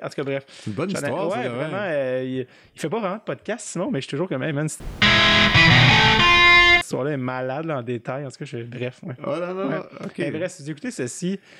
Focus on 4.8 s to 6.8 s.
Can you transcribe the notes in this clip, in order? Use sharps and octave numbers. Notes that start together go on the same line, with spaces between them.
G#3 E4
E3 B4
B2 D#3
A3 G#5
F4